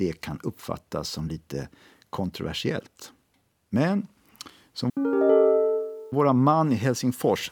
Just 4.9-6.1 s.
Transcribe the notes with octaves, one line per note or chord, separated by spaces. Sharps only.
C#4
A#4
G4
D#5
A4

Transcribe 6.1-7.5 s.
våra man i Helsingfors,